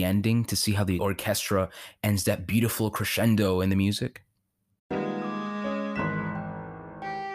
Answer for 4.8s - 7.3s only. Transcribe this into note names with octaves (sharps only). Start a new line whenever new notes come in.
D#3 G3 G#3 A#3 F4 B4 F#5
D6 D#6
C#4
G#1 E2 C6 F#6 B6 E7
G5
G4 G5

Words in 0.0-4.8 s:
ending to see how the orchestra ends that beautiful crescendo in the music?